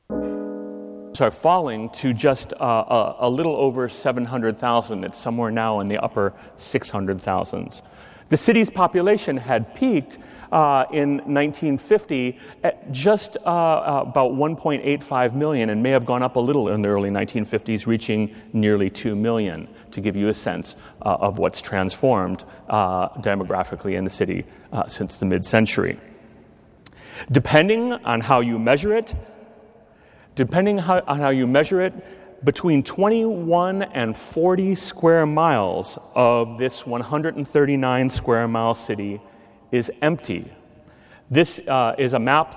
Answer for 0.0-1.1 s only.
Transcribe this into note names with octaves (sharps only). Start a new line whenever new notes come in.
G#3 B3 D4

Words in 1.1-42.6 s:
sorry, falling to just uh, a, a little over 700,000. It's somewhere now in the upper 600,000s. The city's population had peaked uh, in 1950 at just uh, about 1.85 million and may have gone up a little in the early 1950s, reaching nearly 2 million, to give you a sense uh, of what's transformed uh, demographically in the city uh, since the mid century. Depending on how you measure it, depending how, on how you measure it, between 21 and 40 square miles of this 139 square mile city is empty. This uh, is a map